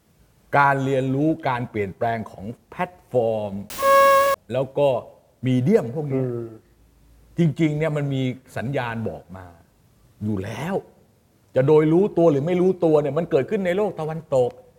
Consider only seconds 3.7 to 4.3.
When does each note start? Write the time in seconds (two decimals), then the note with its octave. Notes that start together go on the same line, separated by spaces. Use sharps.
3.82 C#5